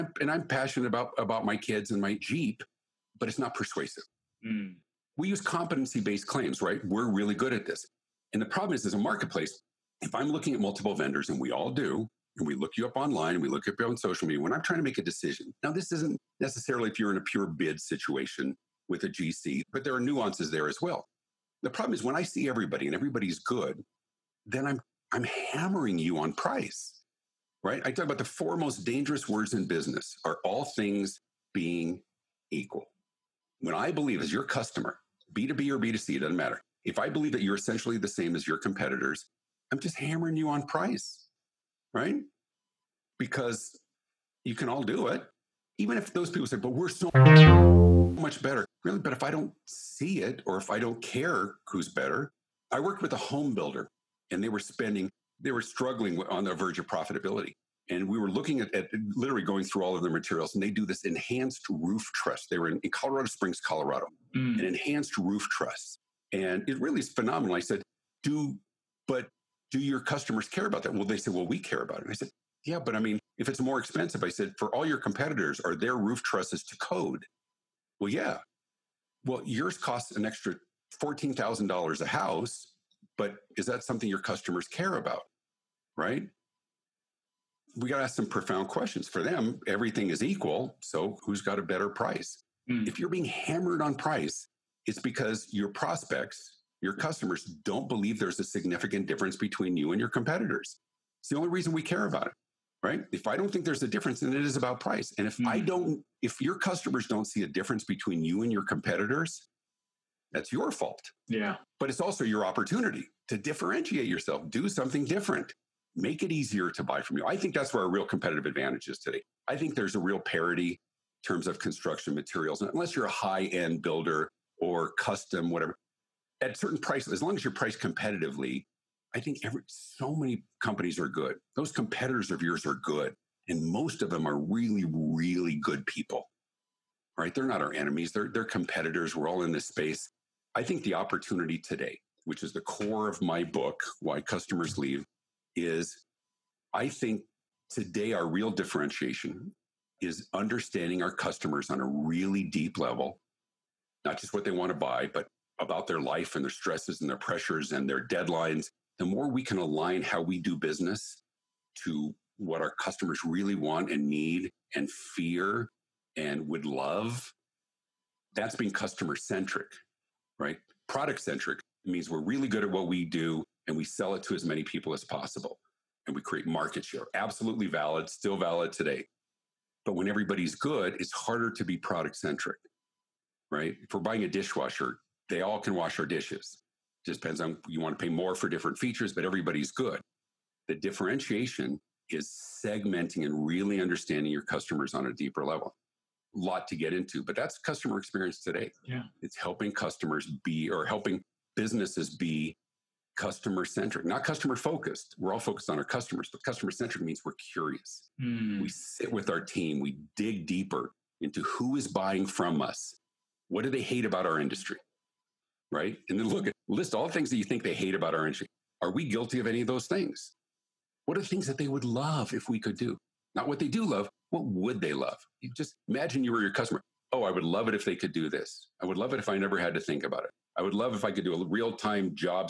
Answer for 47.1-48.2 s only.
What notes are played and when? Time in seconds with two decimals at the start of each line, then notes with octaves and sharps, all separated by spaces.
47.14 C3
47.25 D#3
47.35 D#3
47.46 F2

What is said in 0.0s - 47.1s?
I'm and I'm passionate about about my kids and my Jeep, but it's not persuasive. Mm. We use competency based claims, right? We're really good at this. And the problem is, as a marketplace, if I'm looking at multiple vendors, and we all do, and we look you up online and we look up on social media, when I'm trying to make a decision, now this isn't necessarily if you're in a pure bid situation with a GC, but there are nuances there as well. The problem is when I see everybody and everybody's good, then I'm I'm hammering you on price, right? I talk about the four most dangerous words in business are all things being equal. When I believe as your customer, B2B or B2C, it doesn't matter. If I believe that you're essentially the same as your competitors, I'm just hammering you on price, right? Because you can all do it. Even if those people say, but we're so